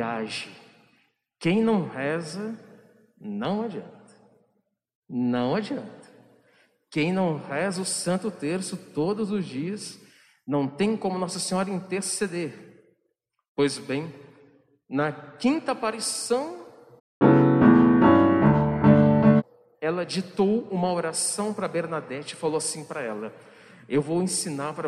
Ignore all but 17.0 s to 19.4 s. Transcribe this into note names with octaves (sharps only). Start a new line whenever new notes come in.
C#3 F#3 B3 E4 A4
E2 B2 A3 E4
G2 F#3 C#4 E4
D2 D3 A3
G2 D3 A3 D4
D3 A3 D4